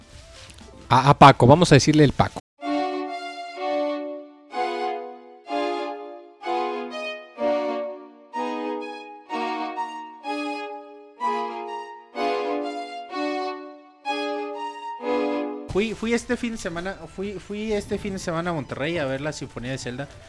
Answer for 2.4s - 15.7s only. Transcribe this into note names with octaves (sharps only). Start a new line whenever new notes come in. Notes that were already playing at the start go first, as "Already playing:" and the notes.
D4 F#4 F5
F5
D4 F#4
B3 F4 G#4 F#5
D4 F4 G#4 F5
B3 F4 G#4 F#5
D#5
A#3 D4 F#4 D5
B3 D#4 G#4 A#5
G#5
A#3 D#4 F#4 A#5
A#5
D4 G#4 G#5
A#3 F4 G#4 B5
A#5
B3 D4 F4 G#4 F#5
F5
D4 F#4
D4 G#4 G#5
A#5
B3 D4 F4 G#4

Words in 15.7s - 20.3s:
Fui, fui este fin de semana, fui, fui este fin de semana a Monterrey a ver la Sinfonía de Zelda.